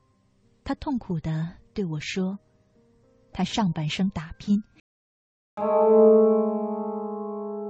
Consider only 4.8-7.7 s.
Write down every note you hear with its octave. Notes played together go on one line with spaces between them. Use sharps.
G#3 A3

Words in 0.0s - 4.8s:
他痛苦的对我说：“他上半生打拼，